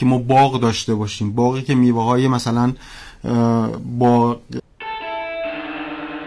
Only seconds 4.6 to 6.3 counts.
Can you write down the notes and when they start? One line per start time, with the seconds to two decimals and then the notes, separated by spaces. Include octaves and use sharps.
4.82 A4
5.02 E4
5.45 D3 D#3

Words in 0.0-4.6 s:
ما باغ داشته باشیم باقی که میوه های مثلا با